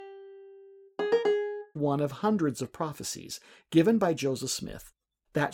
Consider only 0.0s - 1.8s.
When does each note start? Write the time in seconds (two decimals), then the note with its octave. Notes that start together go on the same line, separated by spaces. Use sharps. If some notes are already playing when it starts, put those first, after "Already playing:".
Already playing: G4
0.99 G#4
1.12 A#4
1.25 G#4